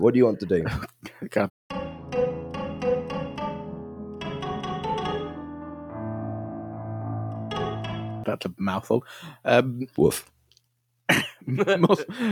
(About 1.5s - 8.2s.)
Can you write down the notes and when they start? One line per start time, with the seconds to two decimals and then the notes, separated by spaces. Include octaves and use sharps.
1.71 E2 C#4
1.98 C#3
2.13 B3
2.26 E2
2.54 G#3 C#4
2.82 E2 B3
3.10 C#3 C#4
3.38 G#3 D4
3.66 E2
3.93 G#3
4.21 C#3 E4
4.43 F#4
4.50 G#3
4.64 F#4
4.77 E2
4.84 A4
4.98 F#4
5.05 D4 G#4
5.32 D4
5.62 D4
5.89 A2
6.17 A1
6.45 A1
6.73 A2
7.01 A1
7.28 A2
7.51 G#4
7.56 A2 F#4
7.84 A2 E4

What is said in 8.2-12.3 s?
that's a mouthful. Um, Woof. Musk,